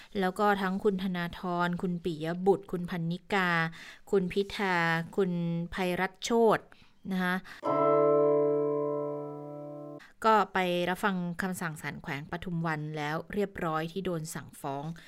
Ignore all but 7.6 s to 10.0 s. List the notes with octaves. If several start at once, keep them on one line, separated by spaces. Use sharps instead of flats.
D3 E4 C5 D5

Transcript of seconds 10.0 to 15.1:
ก็ไปรับฟังคำสั่งศาลแขวงปทุมวันแล้วเรียบร้อยที่โดนสั่งฟ้อง